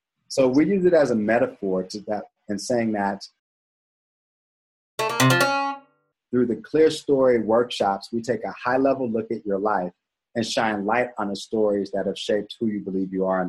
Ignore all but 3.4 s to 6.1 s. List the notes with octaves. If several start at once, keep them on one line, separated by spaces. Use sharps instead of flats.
A3
A#3
C3
F3
C#4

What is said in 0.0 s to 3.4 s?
So we use it as a metaphor to that and saying that